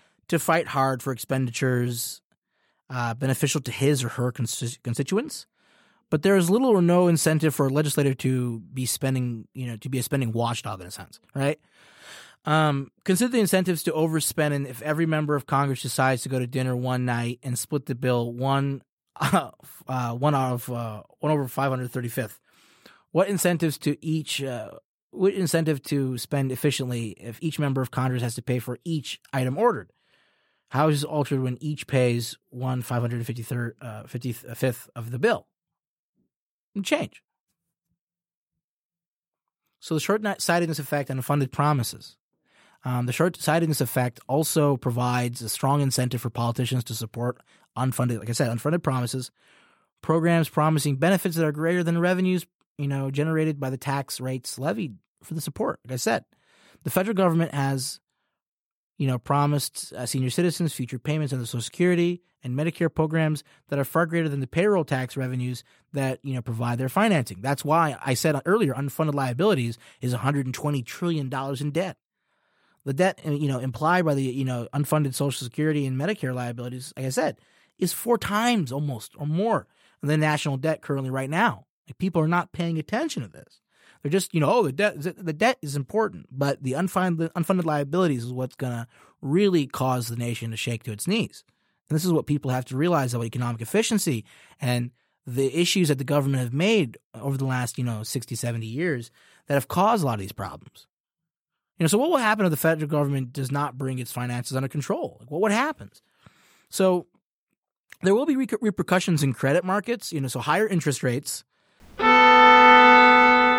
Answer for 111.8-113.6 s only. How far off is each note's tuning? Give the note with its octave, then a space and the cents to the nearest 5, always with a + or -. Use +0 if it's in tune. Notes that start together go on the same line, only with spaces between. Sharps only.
B3 +10 A4 +5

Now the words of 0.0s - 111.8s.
to fight hard for expenditures uh, beneficial to his or her constituents but there is little or no incentive for a legislator to be spending, you know, to be a spending watchdog in a sense, right? Um, consider the incentives to overspend, and if every member of Congress decides to go to dinner one night and split the bill one, uh, uh, one out of uh, one over five hundred thirty fifth, what incentives to each? Uh, what incentive to spend efficiently if each member of Congress has to pay for each item ordered? How is this altered when each pays one five hundred fifty third, uh, fifty fifth of the bill? change. So the short-sightedness effect on funded promises. Um, the short-sightedness effect also provides a strong incentive for politicians to support unfunded, like I said, unfunded promises, programs promising benefits that are greater than revenues, you know, generated by the tax rates levied for the support. Like I said, the federal government has you know, promised uh, senior citizens future payments under Social Security and Medicare programs that are far greater than the payroll tax revenues that, you know, provide their financing. That's why I said earlier unfunded liabilities is $120 trillion in debt. The debt, uh, you know, implied by the, you know, unfunded Social Security and Medicare liabilities, like I said, is four times almost or more than the national debt currently right now. Like people are not paying attention to this. They're just, you know, oh, the debt, the debt is important, but the unfunded, unfunded liabilities is what's going to really cause the nation to shake to its knees. And this is what people have to realize about economic efficiency and the issues that the government have made over the last, you know, 60, 70 years that have caused a lot of these problems. You know, so what will happen if the federal government does not bring its finances under control? Like, well, what happens? So there will be repercussions in credit markets, you know, so higher interest rates,